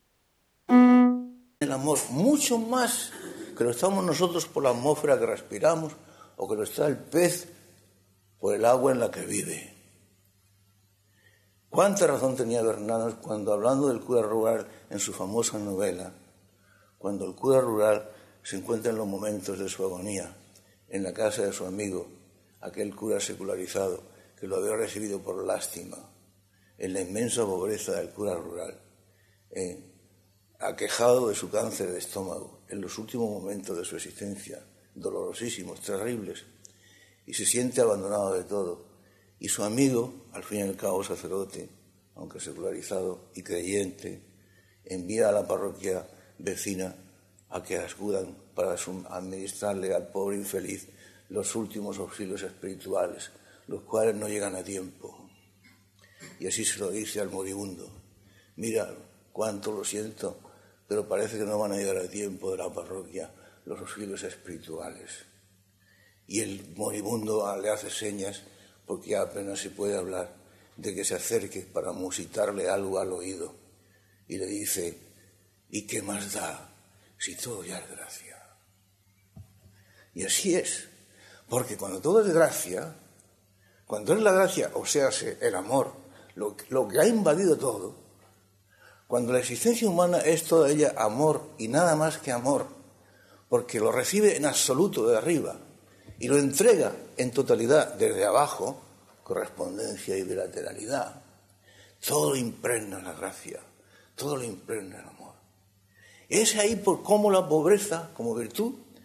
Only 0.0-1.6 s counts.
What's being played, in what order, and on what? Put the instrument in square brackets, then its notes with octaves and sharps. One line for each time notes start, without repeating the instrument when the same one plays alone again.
[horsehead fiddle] B3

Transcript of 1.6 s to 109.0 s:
el amor, mucho más que lo estamos nosotros por la atmósfera que respiramos o que lo está el pez por el agua en la que vive. ¿Cuánta razón tenía Bernanos cuando hablando del cura rural en su famosa novela, cuando el cura rural se encuentra en los momentos de su agonía, en la casa de su amigo, aquel cura secularizado que lo había recibido por lástima, en la inmensa pobreza del cura rural, aquejado de su cáncer de estómago en los últimos momentos de su existencia, dolorosísimos, terribles, y se siente abandonado de todo. Y su amigo, al fin y al cabo sacerdote, aunque secularizado y creyente, envía a la parroquia vecina a que acudan para administrarle al pobre infeliz los últimos auxilios espirituales, los cuales no llegan a tiempo. Y así se lo dice al moribundo, mira cuánto lo siento, pero parece que no van a llegar a tiempo de la parroquia los auxilios espirituales. Y el moribundo le hace señas, porque apenas se puede hablar, de que se acerque para musitarle algo al oído. Y le dice, ¿y qué más da si todo ya es gracia? Y así es, porque cuando todo es gracia, cuando es la gracia, o sea, el amor, lo, lo que ha invadido todo, cuando la existencia humana es toda ella amor y nada más que amor, porque lo recibe en absoluto de arriba y lo entrega en totalidad desde abajo, correspondencia y bilateralidad, todo lo impregna la gracia, todo lo impregna el amor. Es ahí por cómo la pobreza, como virtud,